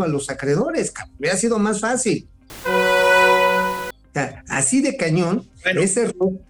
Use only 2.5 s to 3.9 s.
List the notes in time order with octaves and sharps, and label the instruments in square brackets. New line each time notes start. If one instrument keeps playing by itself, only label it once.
[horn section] F#3 B4